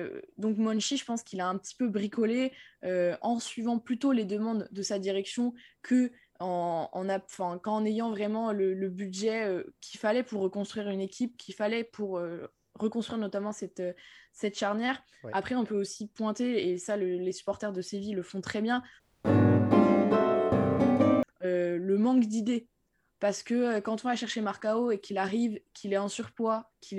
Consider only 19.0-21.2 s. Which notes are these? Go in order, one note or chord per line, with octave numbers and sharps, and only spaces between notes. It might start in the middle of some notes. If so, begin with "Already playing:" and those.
G#2 B2 D#3 F#3 G#3 D4
G3 G#3 C4 D4 F4
F#4 A4 C5 D#5 E5
G2 C3 D#3 G3
B3 C#4 G4
C4 D#4 D5